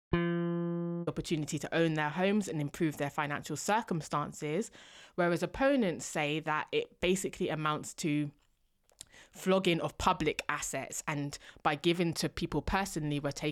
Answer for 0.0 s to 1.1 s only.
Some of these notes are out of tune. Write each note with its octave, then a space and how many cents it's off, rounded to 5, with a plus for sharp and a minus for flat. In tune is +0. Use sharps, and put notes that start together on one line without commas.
F3 -35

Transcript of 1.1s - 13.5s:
opportunity to own their homes and improve their financial circumstances, whereas opponents say that it basically amounts to flogging of public assets and by giving to people personally we're